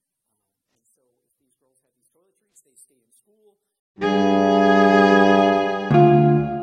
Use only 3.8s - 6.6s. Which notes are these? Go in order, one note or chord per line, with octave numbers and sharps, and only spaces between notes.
G2 G3 G#4
D2 F4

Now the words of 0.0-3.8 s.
Um, and so if these girls have these toiletries, they stay in school